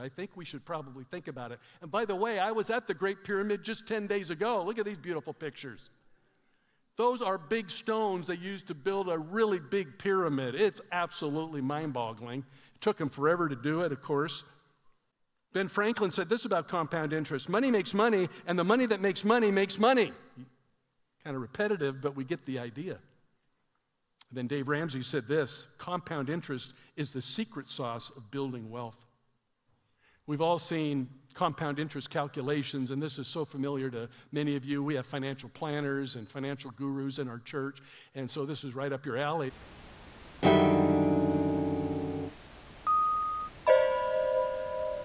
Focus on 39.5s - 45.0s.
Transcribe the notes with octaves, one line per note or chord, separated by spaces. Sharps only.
F#2 D3 D#3 G3 E5 G5
D#6
C5 D5 D#5 B5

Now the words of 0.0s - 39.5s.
I think we should probably think about it. And by the way, I was at the Great Pyramid just 10 days ago. Look at these beautiful pictures. Those are big stones they used to build a really big pyramid. It's absolutely mind boggling. It took them forever to do it, of course. Ben Franklin said this about compound interest money makes money, and the money that makes money makes money. Kind of repetitive, but we get the idea. And then Dave Ramsey said this compound interest is the secret sauce of building wealth. We've all seen compound interest calculations, and this is so familiar to many of you. We have financial planners and financial gurus in our church, and so this is right up your alley.